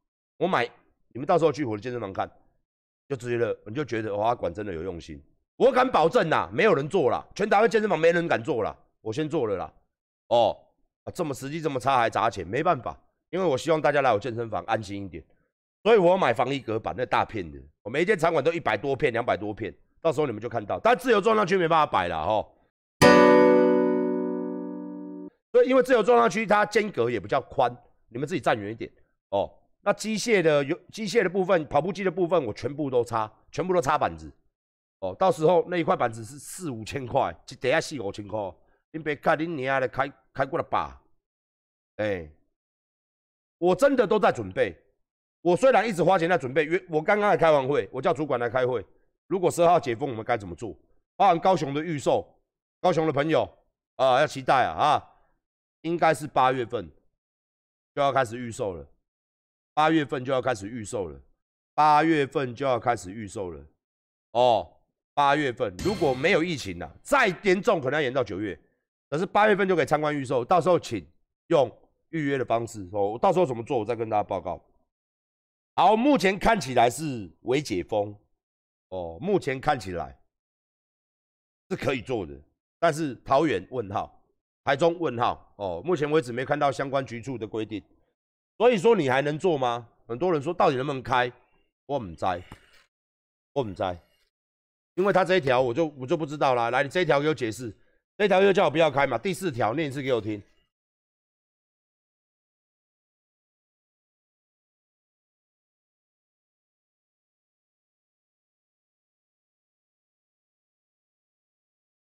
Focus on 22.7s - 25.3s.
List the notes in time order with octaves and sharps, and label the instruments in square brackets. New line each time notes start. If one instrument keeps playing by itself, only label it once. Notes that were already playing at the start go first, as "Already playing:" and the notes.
[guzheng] F#3 B3 D4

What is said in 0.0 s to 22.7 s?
我买，你们到时候去我的健身房看，就直接了，你就觉得哇，管真的有用心，我敢保证呐，没有人做了，全台湾健身房没人敢做了，我先做了啦，哦，啊这么实际这么差还砸钱，没办法，因为我希望大家来我健身房安心一点，所以我买防疫隔板那大片的，我每一间场馆都一百多片、两百多片，到时候你们就看到，但自由重量区没办法摆了哈。